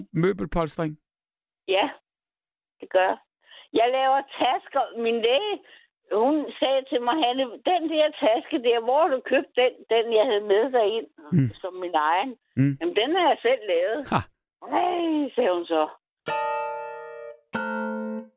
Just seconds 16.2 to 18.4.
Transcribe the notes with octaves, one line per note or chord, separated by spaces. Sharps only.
A#4 D5 D#5 A5 D#6
A3 C5 A#5 F6 F#6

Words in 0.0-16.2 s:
møbelpolstring? Ja, det gør jeg. Jeg laver tasker. Min læge, hun sagde til mig, Hanne, den der taske der, hvor du købt den, den jeg havde med derind, Mm. mm. som min egen. Mm. Jamen, den har jeg selv lavet. Ha. Nej, sagde hun så.